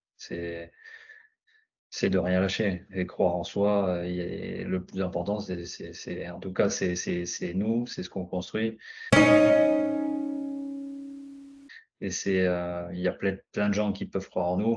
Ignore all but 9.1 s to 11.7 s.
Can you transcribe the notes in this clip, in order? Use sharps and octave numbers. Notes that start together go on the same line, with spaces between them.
C#4 D#4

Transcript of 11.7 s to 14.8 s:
Et c'est, euh, il y a plein, plein de gens qui peuvent croire en nous,